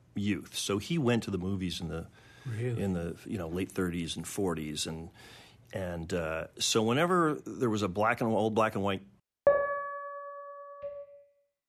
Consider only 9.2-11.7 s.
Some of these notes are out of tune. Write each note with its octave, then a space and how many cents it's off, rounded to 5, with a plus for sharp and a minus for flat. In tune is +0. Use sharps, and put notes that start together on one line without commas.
C#5 +45